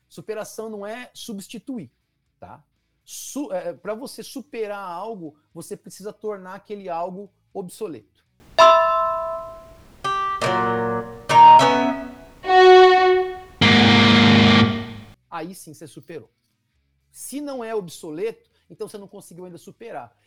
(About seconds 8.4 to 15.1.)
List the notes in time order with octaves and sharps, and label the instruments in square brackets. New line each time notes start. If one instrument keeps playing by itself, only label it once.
[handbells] E5 B5 C6 E6
[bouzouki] G4
A#2 E3 F#3
A#2 D#3 A#5
B3 C#4 E5
[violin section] F#4
[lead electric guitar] G#2 A#3